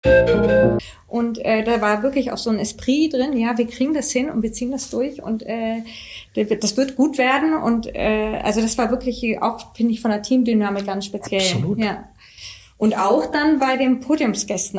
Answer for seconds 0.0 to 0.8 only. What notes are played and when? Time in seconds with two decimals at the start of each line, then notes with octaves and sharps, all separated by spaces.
0.04 A#1 C5
0.27 A#4
0.34 G#3
0.43 A#4
0.48 C5
0.63 A#2